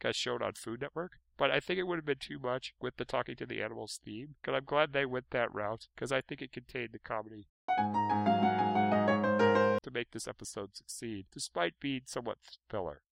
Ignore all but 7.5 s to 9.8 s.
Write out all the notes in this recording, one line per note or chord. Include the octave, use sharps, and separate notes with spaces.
F#5
G#2 G#5
G#2 A#5
G#2 G#5
F#3 F5
F#3 F#5
G#2 G#5
G#2 F#5
G#2 D#5
G#2 C#5
G#2 C5
G#2 A#4
C5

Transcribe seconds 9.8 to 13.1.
to make this episode succeed, despite being somewhat filler.